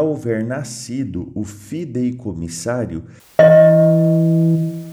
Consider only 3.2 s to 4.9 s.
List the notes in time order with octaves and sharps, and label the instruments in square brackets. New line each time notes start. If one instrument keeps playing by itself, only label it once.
[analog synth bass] E3 [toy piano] D#5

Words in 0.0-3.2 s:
houver nascido o fideicomissário,